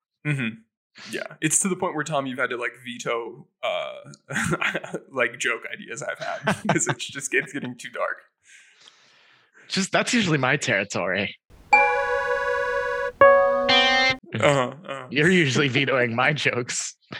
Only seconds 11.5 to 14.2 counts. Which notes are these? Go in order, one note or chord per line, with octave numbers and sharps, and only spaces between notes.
B4 C#5 G#5
B3 C#5
C4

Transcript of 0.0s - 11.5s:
Hmm Yeah, it's to the point where Tom, you've had to like veto uh like joke ideas I've had because it's just it's getting too dark. Just that's usually my territory.